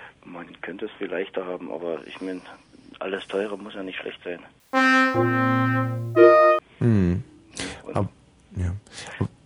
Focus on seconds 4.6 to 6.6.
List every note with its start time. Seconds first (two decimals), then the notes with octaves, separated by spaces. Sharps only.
4.74 C4
5.14 A#2 C4
6.16 F4 A#4 D#5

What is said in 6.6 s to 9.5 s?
hm. Ab, ja. Ab,